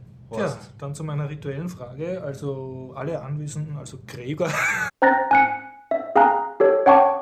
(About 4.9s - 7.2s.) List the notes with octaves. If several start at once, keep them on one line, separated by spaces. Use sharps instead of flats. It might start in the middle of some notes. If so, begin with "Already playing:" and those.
C5 G5 A#5 F#6 A6 A#6
G#5 F#6 C#7
E5
G#4 F5 G5 G#5 A#5 F#6
G4 A4 C#5
C#5 F#5 G5 A5 C#6 D6